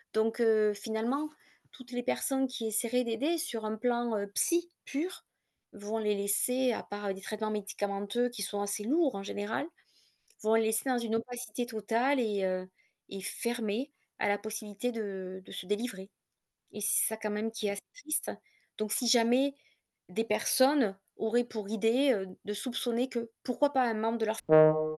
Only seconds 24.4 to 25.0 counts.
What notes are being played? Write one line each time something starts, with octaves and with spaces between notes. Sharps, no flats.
D#3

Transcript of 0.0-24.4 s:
Donc heu, finalement, toutes les personnes qui essaieraient d'aider sur un plan, heu, psy pur, vont les laisser, à part des traitements médicamenteux qui sont assez lourds en général, vont les laisser dans une opacité totale et heu et fermés à la possibilité de de se délivrer et c'est ça quand même qui est assez triste. Donc si jamais des personnes auraient pour idée, heu, de soupçonner que, pourquoi pas un membre de leur